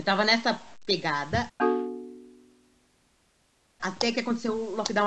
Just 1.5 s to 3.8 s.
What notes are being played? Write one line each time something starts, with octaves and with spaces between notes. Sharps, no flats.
B3 D4 F#4 A4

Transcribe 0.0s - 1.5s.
tava nessa pegada